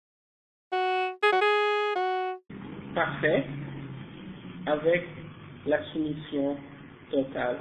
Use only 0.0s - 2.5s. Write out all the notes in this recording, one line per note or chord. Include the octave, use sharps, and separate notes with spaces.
F#4
G#4
F#4
G#4
F#4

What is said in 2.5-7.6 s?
parfait avec la soumission totale,